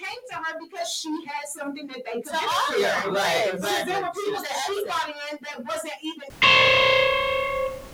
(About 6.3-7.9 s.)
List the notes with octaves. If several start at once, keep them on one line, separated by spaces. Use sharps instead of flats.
C5 C#5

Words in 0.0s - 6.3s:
They came to her because she had something that they could To do. offer. Yeah, right, Because there were exactly. people that she brought in that wasn't even